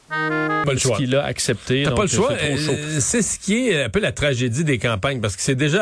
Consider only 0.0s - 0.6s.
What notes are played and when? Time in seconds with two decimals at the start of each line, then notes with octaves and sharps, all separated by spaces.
0.11 D#3 D#4
0.30 F4
0.49 G#4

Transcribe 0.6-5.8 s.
pas le ce choix. qu'il a accepté. T'as pas le choix. c'est C'est ce qui est un peu la tragédie des campagnes, parce que c'est déjà